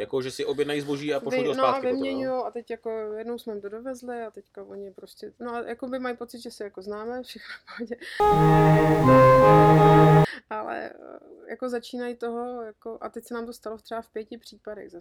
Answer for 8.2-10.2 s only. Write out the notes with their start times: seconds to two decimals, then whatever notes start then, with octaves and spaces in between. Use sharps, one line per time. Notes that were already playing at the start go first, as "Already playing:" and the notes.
Already playing: G#4
8.30 D#3
9.05 C3 C5
9.42 D#3 G#4
9.80 G#4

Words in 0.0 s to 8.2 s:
Jako, že si objednají zboží a pošlou to no a zpátky potom, jo? vyměňují a teď jako jednou jsme jim to dovezli a teďka oni prostě, no a jako by mají pocit, že se jako známe, všechno v pohodě,